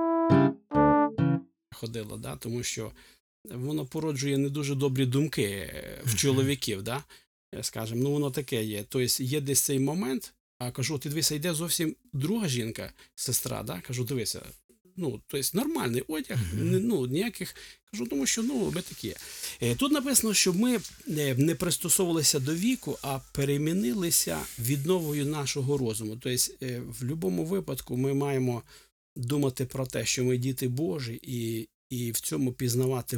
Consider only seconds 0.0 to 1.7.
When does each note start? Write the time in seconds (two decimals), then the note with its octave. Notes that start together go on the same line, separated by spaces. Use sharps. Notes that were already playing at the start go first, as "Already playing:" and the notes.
Already playing: E4
0.30 C#3 G3 D4
0.74 D2 D4
1.18 C#3 E3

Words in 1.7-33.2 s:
ходила, да? тому що воно породжує не дуже добрі думки е, в Мгм. чоловіків, да? Е, скажімо, ну воно таке є. Тобто є десь цей момент, а кажу, ти дивися, йде зовсім друга жінка, сестра, да? кажу, дивися. Ну, тобто нормальний одяг, ну, ніяких. Кажу, тому що ну, ми такі. Е, Тут написано, щоб ми е, не пристосовувалися до віку, а перемінилися відновою нашого розуму. Тобто, в будь-якому випадку ми маємо думати про те, що ми діти Божі, і, і в цьому пізнавати